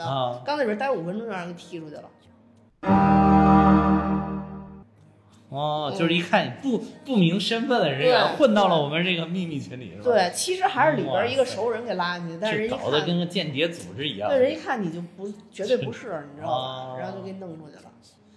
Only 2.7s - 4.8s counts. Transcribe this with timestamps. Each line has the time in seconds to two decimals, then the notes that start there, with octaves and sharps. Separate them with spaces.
2.84 D#2 G3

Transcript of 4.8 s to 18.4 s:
哦，就是一看不不明身份的人员混到了我们这个秘密群里，是吧？对，其实还是里边一个熟人给拉进去，但是人搞得，跟个间谍组织一样。对人一看你就不绝对不是， 你知道吧哦？然后就给弄出去了。